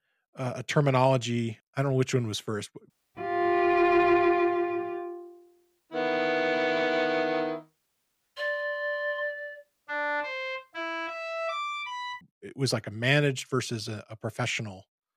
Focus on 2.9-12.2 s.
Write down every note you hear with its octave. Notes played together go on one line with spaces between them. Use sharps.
F4 G4
D#3 B3 E4
D5 C6
D4
C5
E4
E5
D6
B5